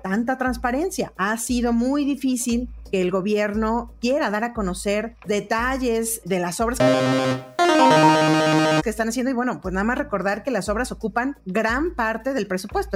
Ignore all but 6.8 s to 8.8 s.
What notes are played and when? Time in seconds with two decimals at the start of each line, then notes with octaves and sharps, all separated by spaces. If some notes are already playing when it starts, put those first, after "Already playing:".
Already playing: C3 C4 D#5
7.59 F4 F5
7.69 D#4
7.79 C4 A#5
7.90 D#3 D#4
8.03 A#5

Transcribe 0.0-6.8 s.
tanta transparencia. Ha sido muy difícil que el gobierno quiera dar a conocer detalles de las obras